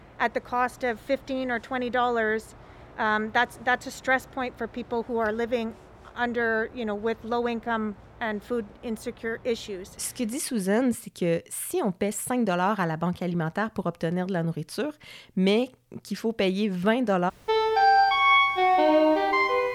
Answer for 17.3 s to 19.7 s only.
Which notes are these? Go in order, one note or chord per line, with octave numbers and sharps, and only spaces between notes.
A4
G5
C#6
F#4
D#4
G4
C6
B4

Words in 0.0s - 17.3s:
at the cost of fifteen or twenty dollars, um, that's that's a stress point for people who are living under, you know, with low income and food insecure issues. Ce que dit Susan, c'est que si on paie 5 à la banque alimentaire pour obtenir de la nourriture, mais qu'il faut payer 20